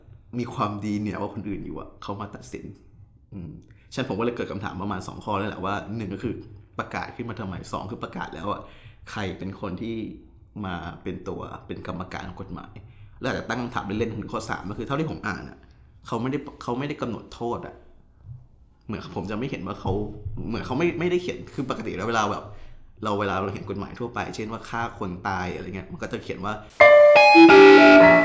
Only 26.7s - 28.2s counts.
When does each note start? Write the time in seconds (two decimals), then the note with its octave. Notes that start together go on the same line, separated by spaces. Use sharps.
26.80 D5 C7
27.17 G#5
27.35 E4
27.50 D4 G4 G#5 F6
27.79 E5
28.00 A#1 A#5 B6